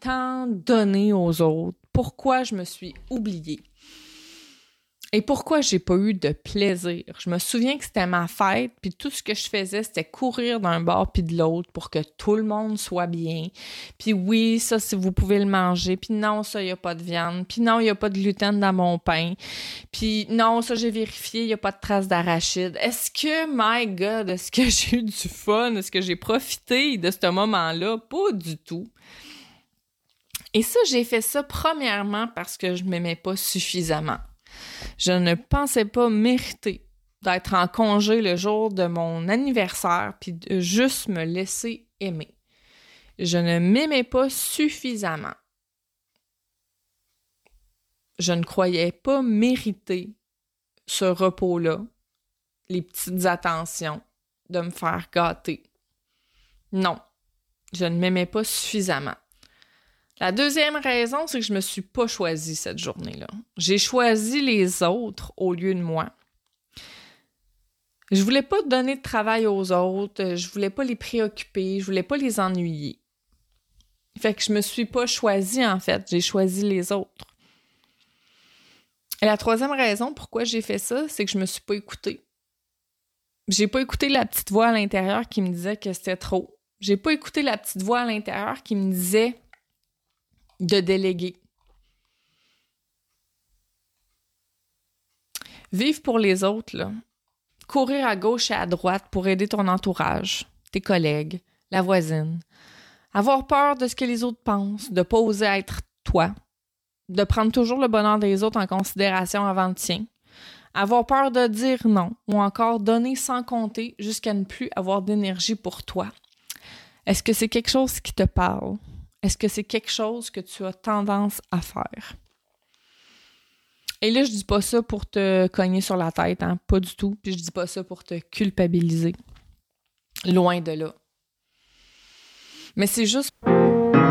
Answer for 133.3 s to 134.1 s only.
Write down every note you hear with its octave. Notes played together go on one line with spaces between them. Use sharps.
C3 F3 A#3 C4
C#3 E3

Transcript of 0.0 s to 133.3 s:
tant donné aux autres? Pourquoi je me suis oubliée? Et pourquoi j'ai pas eu de plaisir? Je me souviens que c'était ma fête, puis tout ce que je faisais, c'était courir d'un bord puis de l'autre pour que tout le monde soit bien. Puis oui, ça, si vous pouvez le manger. Puis non, ça, il a pas de viande. Puis non, il y a pas de gluten dans mon pain. Puis non, ça, j'ai vérifié, il y a pas de traces d'arachide. Est-ce que, my God, est-ce que j'ai eu du fun? Est-ce que j'ai profité de ce moment-là? Pas du tout. Et ça, j'ai fait ça premièrement parce que je m'aimais pas suffisamment. Je ne pensais pas mériter d'être en congé le jour de mon anniversaire puis de juste me laisser aimer. Je ne m'aimais pas suffisamment. Je ne croyais pas mériter ce repos-là, les petites attentions, de me faire gâter. Non, je ne m'aimais pas suffisamment. La deuxième raison, c'est que je me suis pas choisie cette journée-là. J'ai choisi les autres au lieu de moi. Je voulais pas donner de travail aux autres, je voulais pas les préoccuper, je voulais pas les ennuyer. Fait que je me suis pas choisie en fait, j'ai choisi les autres. Et la troisième raison pourquoi j'ai fait ça, c'est que je me suis pas écoutée. J'ai pas écouté la petite voix à l'intérieur qui me disait que c'était trop. J'ai pas écouté la petite voix à l'intérieur qui me disait de déléguer. Vivre pour les autres, courir à gauche et à droite pour aider ton entourage, tes collègues, la voisine. Avoir peur de ce que les autres pensent, de pas oser être toi, de prendre toujours le bonheur des autres en considération avant le tien. Avoir peur de dire non ou encore donner sans compter jusqu'à ne plus avoir d'énergie pour toi. Est-ce que c'est quelque chose qui te parle? Est-ce que c'est quelque chose que tu as tendance à faire? Et là, je dis pas ça pour te cogner sur la tête, hein, pas du tout. Puis je dis pas ça pour te culpabiliser. Loin de là. Mais c'est juste